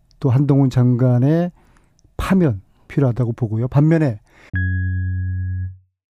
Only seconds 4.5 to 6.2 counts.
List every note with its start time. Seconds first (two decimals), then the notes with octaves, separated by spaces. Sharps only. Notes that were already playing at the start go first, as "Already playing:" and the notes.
4.54 F#2 G#6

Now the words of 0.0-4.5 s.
또 한동훈 장관의 파면 필요하다고 보고요. 반면에